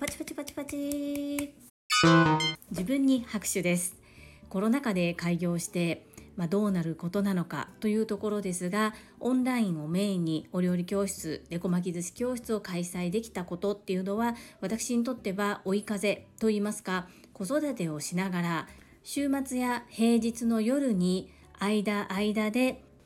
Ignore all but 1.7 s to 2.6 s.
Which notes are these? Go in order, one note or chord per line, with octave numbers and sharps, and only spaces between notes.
D#6 F#6 A6 C#7 D7 E7
E3 B4 C5
D#3
C6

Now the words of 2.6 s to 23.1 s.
自分に拍手です。コロナ禍で開業してまあ、どうなることなのかというところですがオンラインをメインにお料理教室デコ巻き寿司教室を開催できたことっていうのは私にとっては追い風といいますか子育てをしながら週末や平日の夜に間間で